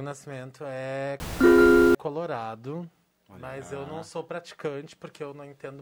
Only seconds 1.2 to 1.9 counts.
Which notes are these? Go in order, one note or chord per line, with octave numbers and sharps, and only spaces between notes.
C4 F4 G#4 F6
F6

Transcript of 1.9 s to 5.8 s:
colorado. Mas eu não sou praticante, porque eu não entendo